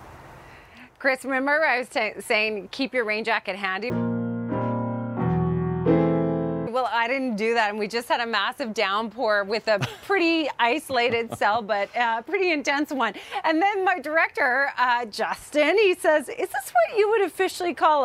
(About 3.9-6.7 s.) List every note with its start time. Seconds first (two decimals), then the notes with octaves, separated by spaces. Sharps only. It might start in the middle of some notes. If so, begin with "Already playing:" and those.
Already playing: A#2 F3 A#3 D#4
4.49 A#2 G3 C4 D#4
5.17 E2 B2 F#3
5.85 E3 A3 C4 E4 G#4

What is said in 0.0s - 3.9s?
Chris, remember I was t- saying keep your rain jacket handy?